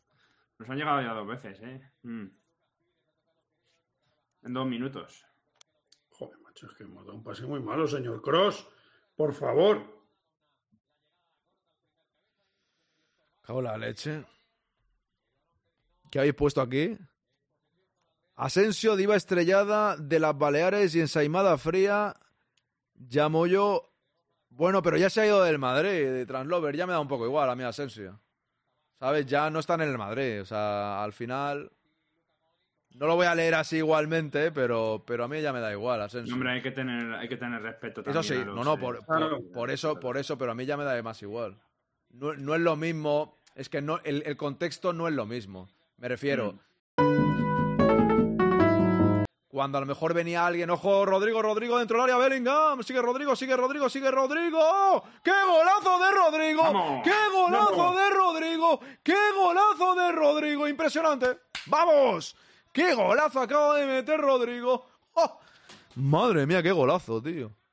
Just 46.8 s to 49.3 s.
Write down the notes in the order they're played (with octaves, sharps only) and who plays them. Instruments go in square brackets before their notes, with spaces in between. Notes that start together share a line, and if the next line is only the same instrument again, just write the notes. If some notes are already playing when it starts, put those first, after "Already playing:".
[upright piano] D3 [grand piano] B4
[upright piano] G#1
G#1
G#1
[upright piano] A1 [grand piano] C#5
[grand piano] A4
[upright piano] A1 [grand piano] G#4
[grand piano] A4
[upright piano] A1
[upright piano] F#3 [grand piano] F#4
[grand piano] F#4
[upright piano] G#2 [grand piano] E4
[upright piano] F#3
G#2